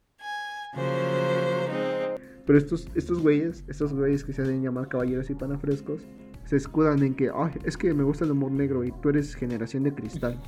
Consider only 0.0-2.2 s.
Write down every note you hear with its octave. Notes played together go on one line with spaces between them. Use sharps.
G#5
C#3 F3 F#3 A#3 C5
G#3 C4 D#4